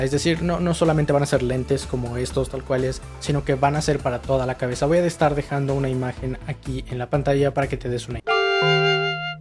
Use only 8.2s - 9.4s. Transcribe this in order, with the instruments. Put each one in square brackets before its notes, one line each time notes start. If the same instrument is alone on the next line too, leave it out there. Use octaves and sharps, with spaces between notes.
[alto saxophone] G4 [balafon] A4 G5 D6 [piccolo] F5
[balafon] D#3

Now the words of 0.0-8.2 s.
Es decir, no, no solamente van a ser lentes como estos tal cuales, sino que van a ser para toda la cabeza. Voy a estar dejando una imagen aquí en la pantalla para que te des una